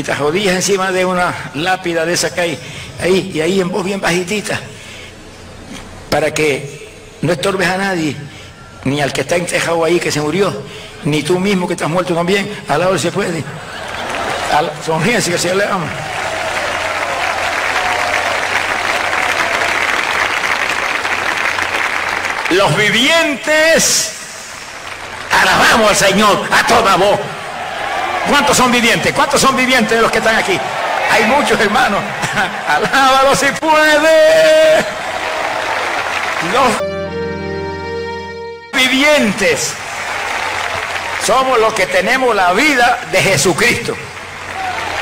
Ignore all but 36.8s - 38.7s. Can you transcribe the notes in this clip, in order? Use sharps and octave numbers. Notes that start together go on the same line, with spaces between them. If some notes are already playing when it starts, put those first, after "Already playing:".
Already playing: F2 D#3 G3 D5
A#4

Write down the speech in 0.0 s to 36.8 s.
te jodías encima de una lápida de esa que hay ahí, y ahí en voz bien bajitita, para que no estorbes a nadie, ni al que está entejado ahí que se murió, ni tú mismo que estás muerto también, al lado se puede. sonríense que se le ama. Los vivientes alabamos al Señor a toda voz. ¿Cuántos son vivientes? ¿Cuántos son vivientes de los que están aquí? Hay muchos hermanos. Alábalo si puede. Los